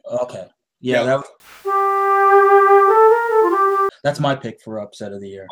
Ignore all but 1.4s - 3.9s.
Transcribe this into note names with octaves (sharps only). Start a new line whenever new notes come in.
G4
A4
A#4
A4
F4
G4
G4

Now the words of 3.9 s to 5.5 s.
that's my pick for upset of the year.